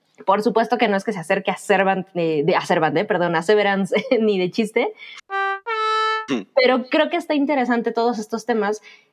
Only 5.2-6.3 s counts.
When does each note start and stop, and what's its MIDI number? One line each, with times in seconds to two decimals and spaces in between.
5.31 5.54 67
5.68 6.21 69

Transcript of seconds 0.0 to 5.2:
por supuesto que no es que se acerque a Servant, eh, de, a Servant, eh, perdón, a Severance ni de chiste,